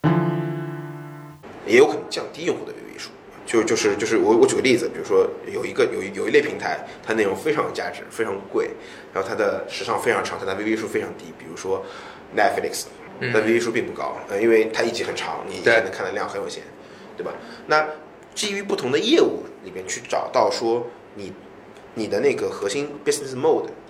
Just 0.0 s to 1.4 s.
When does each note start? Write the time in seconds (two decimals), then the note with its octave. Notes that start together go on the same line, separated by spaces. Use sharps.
0.04 D3 E3 F3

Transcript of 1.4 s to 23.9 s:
也有可能降低用户的 VB 数。就就是就是我我举个例子，比如说有一个有一有一类平台，它内容非常有价值，非常贵，然后它的时长非常长，它的 VB 数非常低，比如说 Netflix。但 VV 数并不高，呃，因为它一集很长，你可能看的量很有限，对吧？那基于不同的业务里面去找到说你 你的那个核心 business mode